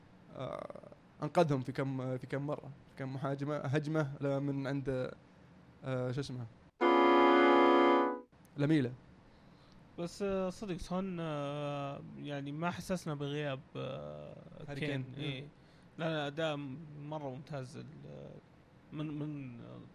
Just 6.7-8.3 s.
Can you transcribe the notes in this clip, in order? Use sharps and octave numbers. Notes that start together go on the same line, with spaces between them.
B3 C#4 D4 F4 G#4 B4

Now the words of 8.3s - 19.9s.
لميلا بس آه، صدق سون آه، يعني ما حسسنا بغياب آه، كين. إيه. لا لا اداء مرة ممتاز من من آه،